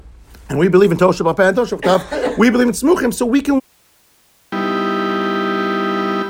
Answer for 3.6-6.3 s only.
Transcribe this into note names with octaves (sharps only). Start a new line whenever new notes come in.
G3 B3 D#4 E4 G4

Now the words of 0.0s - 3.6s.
and we believe in Tosha B'Peh and Tosha we believe in Smuchim, so we can